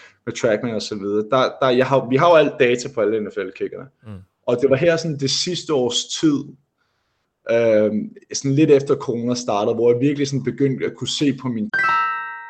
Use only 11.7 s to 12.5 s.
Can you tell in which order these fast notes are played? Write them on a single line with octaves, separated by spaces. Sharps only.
G6 B6 E6 A#5